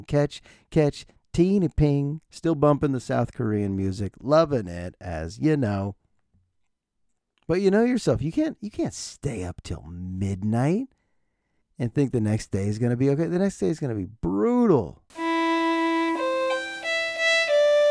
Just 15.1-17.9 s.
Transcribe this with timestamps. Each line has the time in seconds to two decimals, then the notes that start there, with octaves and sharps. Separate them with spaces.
15.18 E4
16.17 C5
16.51 G5
16.85 E5
17.18 E5
17.51 D5